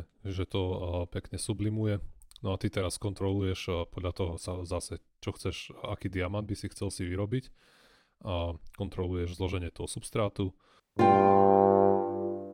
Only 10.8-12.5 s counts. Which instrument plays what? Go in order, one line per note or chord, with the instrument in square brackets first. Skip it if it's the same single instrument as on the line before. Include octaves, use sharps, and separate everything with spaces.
[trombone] G2 [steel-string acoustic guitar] F4 G5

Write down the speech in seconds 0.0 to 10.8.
že to uh, pekne sublimuje No a ty teraz kontroluješ podľa toho sa zase, čo chceš, aký diamant by si chcel si vyrobiť. A kontroluješ zloženie toho substrátu,